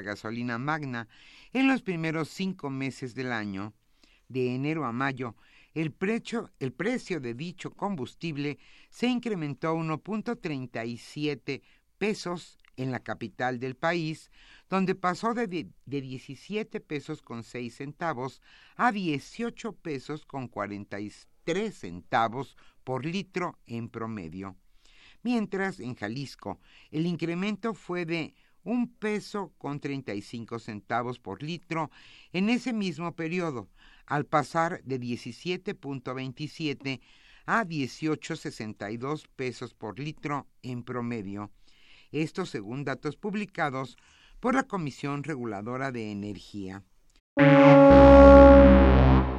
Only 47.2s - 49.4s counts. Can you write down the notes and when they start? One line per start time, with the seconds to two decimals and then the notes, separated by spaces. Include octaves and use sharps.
47.39 D3 C#4
47.90 C2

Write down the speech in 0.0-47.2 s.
gasolina magna en los primeros cinco meses del año. De enero a mayo, el precio, de dicho combustible se incrementó 1.37 pesos en la capital del país, donde pasó de, de 17 pesos con 6 centavos a 18 pesos con 43 centavos por litro en promedio. Mientras en Jalisco el incremento fue de un peso con 35 centavos por litro en ese mismo periodo, al pasar de 17.27 a 18.62 pesos por litro en promedio. Esto según datos publicados por la Comisión Reguladora de Energía.